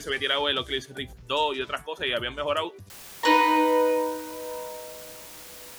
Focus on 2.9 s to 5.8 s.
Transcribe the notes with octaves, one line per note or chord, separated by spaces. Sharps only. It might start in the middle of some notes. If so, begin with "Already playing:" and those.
D#4 B4 A#5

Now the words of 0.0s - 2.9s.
se había tirado el Oculus Rift 2 y otras cosas y habían mejorado